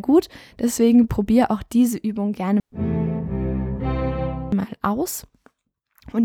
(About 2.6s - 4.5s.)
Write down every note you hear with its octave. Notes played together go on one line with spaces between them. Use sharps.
E2 C3 A3
C2 C3 G3
C2 C3 E3 C4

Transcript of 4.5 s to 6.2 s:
mal aus. Und